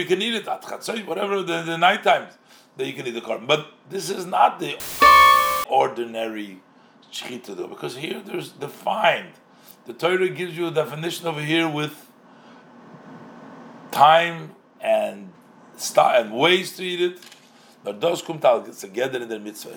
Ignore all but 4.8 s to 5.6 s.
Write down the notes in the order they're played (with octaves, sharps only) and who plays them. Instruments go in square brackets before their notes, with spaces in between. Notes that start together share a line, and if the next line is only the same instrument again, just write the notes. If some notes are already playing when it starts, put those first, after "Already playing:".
[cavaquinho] C5 D5 [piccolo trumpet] C#6